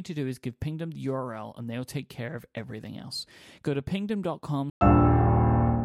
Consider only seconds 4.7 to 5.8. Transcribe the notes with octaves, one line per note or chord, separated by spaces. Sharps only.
D#1 A#1 G2 F5 E6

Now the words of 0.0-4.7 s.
to do is give Pingdom the URL and they'll take care of everything else. Go to pingdom.com